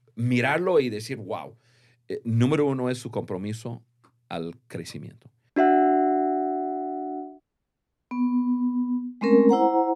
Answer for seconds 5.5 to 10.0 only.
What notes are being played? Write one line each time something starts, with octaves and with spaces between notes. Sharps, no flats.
D4 F#4 E5 F#5
B3
G#3 A3 C4 C#4 A#4
E4 C5 F#5 A#5